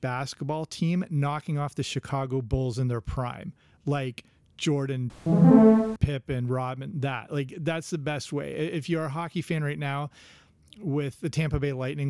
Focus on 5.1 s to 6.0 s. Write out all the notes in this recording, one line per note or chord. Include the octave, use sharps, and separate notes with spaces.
E3
G#3
E3
C4
A3